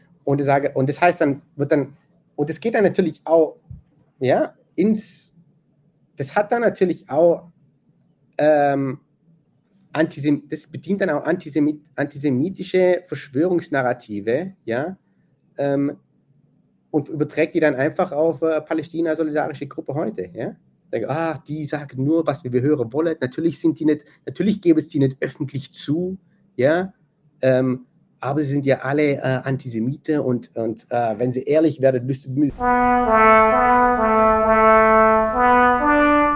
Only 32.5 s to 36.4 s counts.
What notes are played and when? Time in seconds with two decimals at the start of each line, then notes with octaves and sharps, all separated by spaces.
32.60 B3
33.06 A3
33.52 B3
33.97 A3
34.43 A3
35.34 B3
35.80 D4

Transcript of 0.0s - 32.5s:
Und, ich sage, und das heißt dann, wird dann, und es geht dann natürlich auch, ja, ins, das hat dann natürlich auch, ähm, Antisem das bedient dann auch antisemit antisemitische Verschwörungsnarrative, ja, ähm, und überträgt die dann einfach auf äh, Palästina Solidarische Gruppe heute. Ja? denke, ah, die sagen nur, was wir hören wollen. Natürlich sind die nicht, natürlich geben es die nicht öffentlich zu, ja, ähm, aber sie sind ja alle äh, Antisemiten und, und äh, wenn sie ehrlich werden, müssten